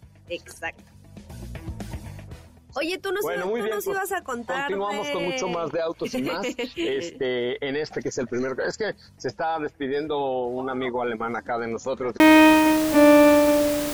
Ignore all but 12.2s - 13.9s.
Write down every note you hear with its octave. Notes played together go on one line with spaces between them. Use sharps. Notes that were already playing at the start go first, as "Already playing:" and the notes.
Already playing: D#4
D4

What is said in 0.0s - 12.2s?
Exacto. Oye, tú nos, ibas, tú nos ibas a contar. Continuamos con mucho más de autos y más. este, en este que es el primero. Es que se está despidiendo un amigo alemán acá de nosotros.